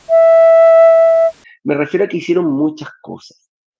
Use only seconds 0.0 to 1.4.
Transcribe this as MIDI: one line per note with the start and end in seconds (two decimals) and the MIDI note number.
0.10 1.27 76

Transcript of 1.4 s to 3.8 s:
Me refiero a que hicieron muchas cosas.